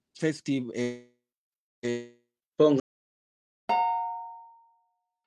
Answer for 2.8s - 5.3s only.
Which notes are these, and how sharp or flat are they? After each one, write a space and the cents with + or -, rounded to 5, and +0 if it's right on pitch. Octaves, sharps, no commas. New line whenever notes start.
F#5 -40 A#5 -20